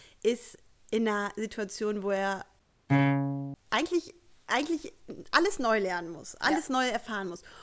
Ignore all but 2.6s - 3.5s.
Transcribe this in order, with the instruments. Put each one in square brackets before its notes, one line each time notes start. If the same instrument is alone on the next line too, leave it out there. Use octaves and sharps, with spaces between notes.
[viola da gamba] C#3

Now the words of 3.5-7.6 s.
eigentlich, eigentlich alles neu lernen muss, alles neu erfahren muss.